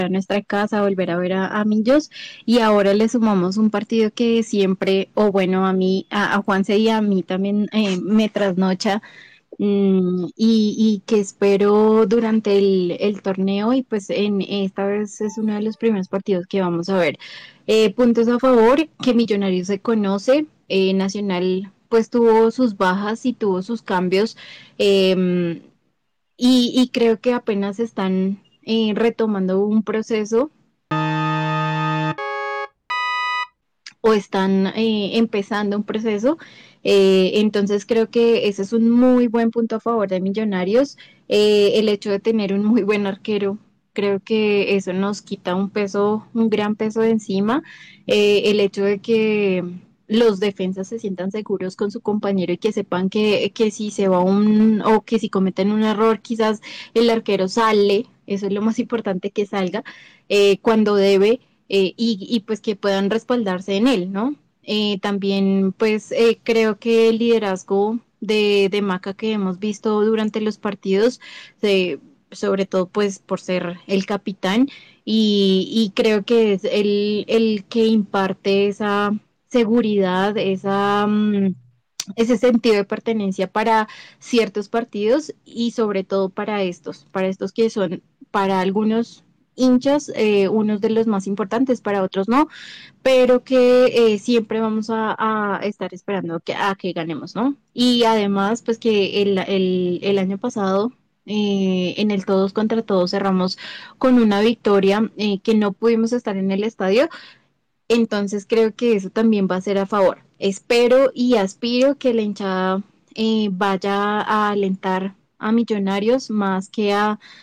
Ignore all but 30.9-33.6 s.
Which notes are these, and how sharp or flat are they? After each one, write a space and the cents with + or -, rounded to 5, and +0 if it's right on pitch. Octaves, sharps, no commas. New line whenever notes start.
D#3 +5 D#4 +0 A5 +0
G#4 +0 C#5 +0
B5 +0 D#6 +0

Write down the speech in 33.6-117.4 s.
o están empezando un proceso Eh, entonces creo que ese es un muy buen punto a favor de Millonarios. Eh, el hecho de tener un muy buen arquero, creo que eso nos quita un peso, un gran peso de encima. Eh, el hecho de que los defensas se sientan seguros con su compañero y que sepan que, que si se va un o que si cometen un error, quizás el arquero sale, eso es lo más importante que salga cuando debe y, y pues que puedan respaldarse en él, ¿no? Eh, también, pues, eh, creo que el liderazgo de, de, Maca que hemos visto durante los partidos, sobre todo, pues, por ser el capitán, y, y creo que es el, el, que imparte esa seguridad, esa... Mm, ese sentido de pertenencia para ciertos partidos y sobre todo para estos, para estos que son para algunos hinchas, eh, unos de los más importantes, para otros no, pero que eh, siempre vamos a, estar esperando que, a que ganemos, ¿no? Y además, pues que el, el, año pasado eh, en el todos contra todos cerramos con una victoria que no pudimos estar en el estadio, entonces creo que eso también va a ser a favor. Espero y aspiro que la hinchada vaya a alentar a millonarios más que a